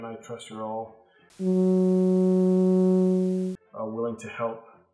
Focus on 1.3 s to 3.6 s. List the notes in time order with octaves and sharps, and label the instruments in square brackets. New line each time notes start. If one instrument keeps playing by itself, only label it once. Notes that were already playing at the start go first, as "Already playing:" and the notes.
[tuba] F#3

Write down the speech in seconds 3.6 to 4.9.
uh, willing to help.